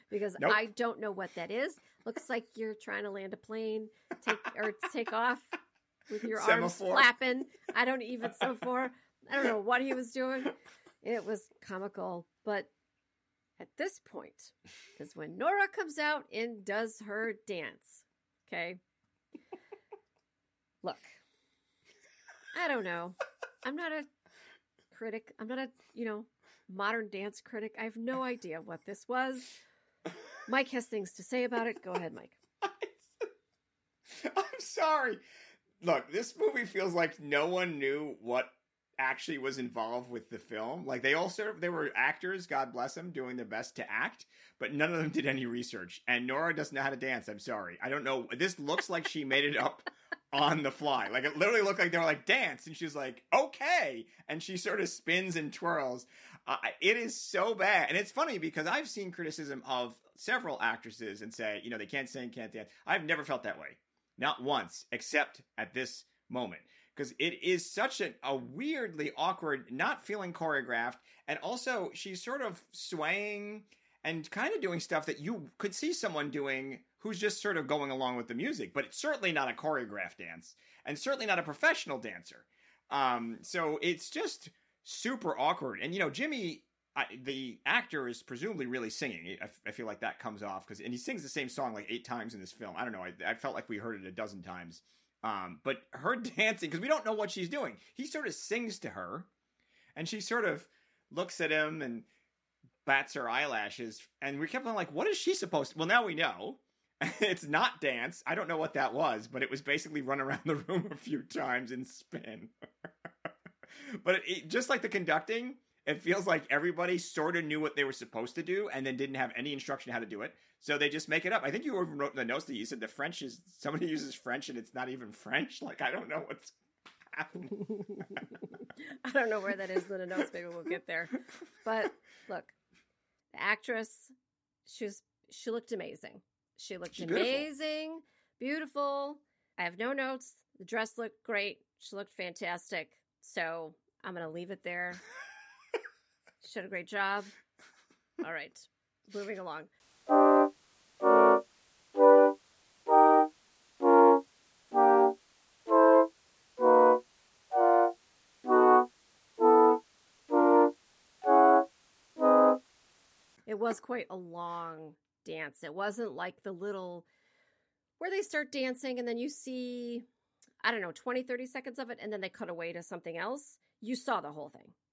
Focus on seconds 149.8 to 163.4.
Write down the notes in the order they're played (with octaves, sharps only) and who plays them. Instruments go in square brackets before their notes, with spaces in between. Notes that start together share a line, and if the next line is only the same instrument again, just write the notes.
[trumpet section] D4 G4 C5 D#5 G5
A3 C#4 F#4 A#4 D5
D4 G4 B4 D5
D#4 G4 A#4 D#5 G5
C#4 F4 A#4
A#3 D4 G4
E4 A4 C5
A#3 D#4 F#4 B4
F4 A#4 D5 F#5
B3 D#4 F#4 A4
B3 E4 A4
D4 F4 A#4
C#4 E4 G#4 C#5 F#5
C4 D#4 G#4 B4 D#5